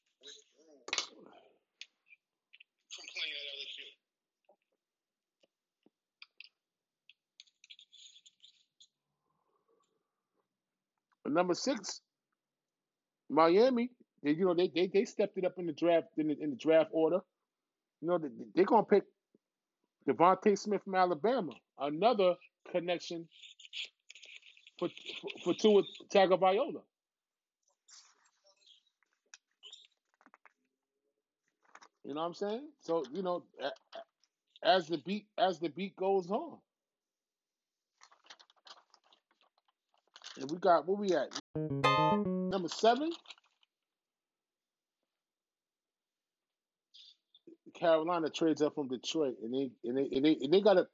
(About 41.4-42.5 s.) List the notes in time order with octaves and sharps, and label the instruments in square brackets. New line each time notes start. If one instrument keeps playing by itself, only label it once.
[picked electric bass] D#3
C#3
[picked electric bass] C#3 [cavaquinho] C5 D#5 A5
[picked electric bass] D#3
G#3
F#3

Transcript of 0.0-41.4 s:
withdrew from playing at LSU. Number six, Miami. They, you know, they, they they stepped it up in the draft in the, in the draft order. You know, they, they're gonna pick DeVonta Smith from Alabama, another connection for for, for Tua Tagovailoa. You know what I'm saying? So you know, as the beat as the beat goes on, And we got where we at?